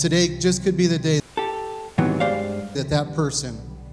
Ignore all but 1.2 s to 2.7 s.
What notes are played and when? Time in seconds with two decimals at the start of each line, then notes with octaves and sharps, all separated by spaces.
1.37 G4 A4
1.98 G#2 C3 D#3 E3 F#3 B3
2.20 G2 G#3 C5 D5 F5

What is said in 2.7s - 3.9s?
that that person